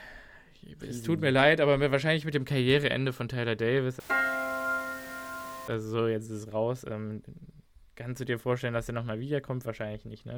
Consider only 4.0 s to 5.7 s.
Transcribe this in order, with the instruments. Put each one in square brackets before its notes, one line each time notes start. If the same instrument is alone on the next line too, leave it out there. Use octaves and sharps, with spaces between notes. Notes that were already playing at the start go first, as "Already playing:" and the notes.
[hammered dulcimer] C4 E5 F5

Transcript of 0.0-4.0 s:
ich, es tut mir leid, aber wahrscheinlich mit dem Karriereende von Tyler Davis,